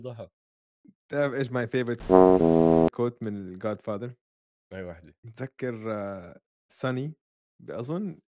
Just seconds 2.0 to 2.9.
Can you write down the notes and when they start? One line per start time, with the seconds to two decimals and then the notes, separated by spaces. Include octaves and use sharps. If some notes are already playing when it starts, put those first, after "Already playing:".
2.10 F#2
2.40 E2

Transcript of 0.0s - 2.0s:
ضحك. تعرف إيش my favorite